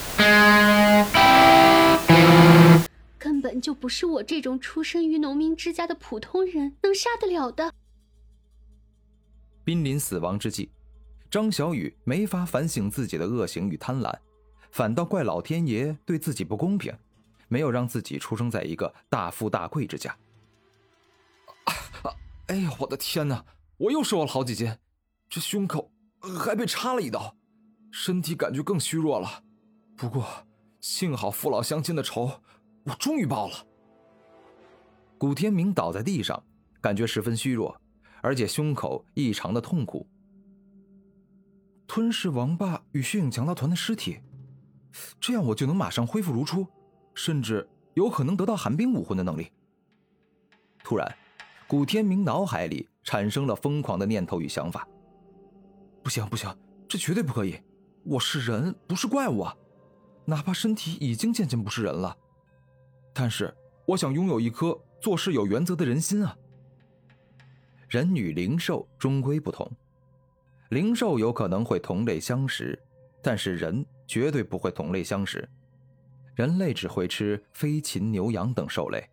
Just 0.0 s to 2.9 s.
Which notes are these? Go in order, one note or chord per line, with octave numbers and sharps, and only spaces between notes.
G#3
E4 G4
E3 F3